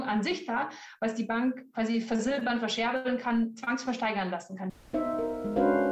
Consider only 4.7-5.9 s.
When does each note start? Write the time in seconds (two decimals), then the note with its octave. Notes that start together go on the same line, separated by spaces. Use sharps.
4.93 B3 D#4 C5 E5
5.19 A#4
5.45 G#3
5.56 C#4 D4 F#4 B4 C5 F5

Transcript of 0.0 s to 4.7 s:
an sich da, was die Bank quasi versilbern, verscherbeln kann, zwangsversteigern lassen kann.